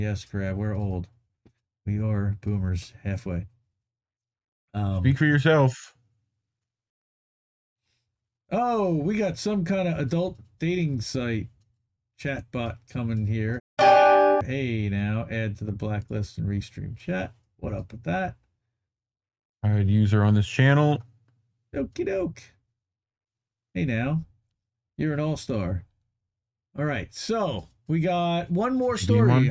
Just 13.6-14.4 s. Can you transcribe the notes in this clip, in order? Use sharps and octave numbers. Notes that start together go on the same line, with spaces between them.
D4 G4 G#5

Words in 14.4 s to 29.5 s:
Hey, now add to the blacklist and restream chat. What up with that? I had user on this channel. Okie doke. Hey, now you're an all star. All right, so we got one more story.